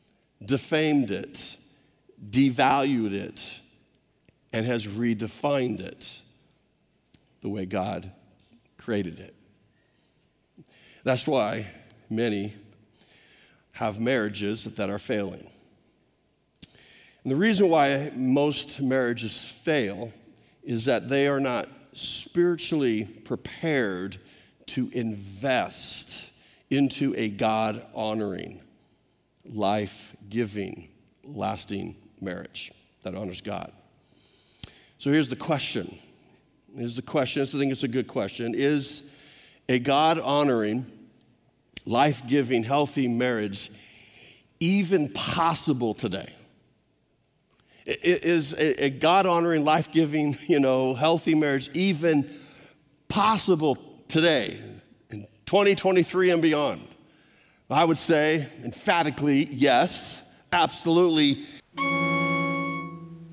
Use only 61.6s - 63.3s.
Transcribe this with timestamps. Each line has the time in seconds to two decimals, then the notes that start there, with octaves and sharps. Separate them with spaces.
61.78 F2 E3 C#4 C#6